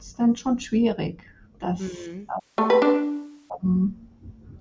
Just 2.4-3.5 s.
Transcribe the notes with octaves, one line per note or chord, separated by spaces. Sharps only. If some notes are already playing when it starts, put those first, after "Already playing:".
A3
B4
D4